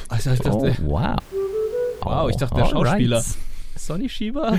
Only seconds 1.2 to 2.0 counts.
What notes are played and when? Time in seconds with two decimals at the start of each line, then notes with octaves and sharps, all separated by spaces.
1.32 G4
1.52 A4
1.72 B4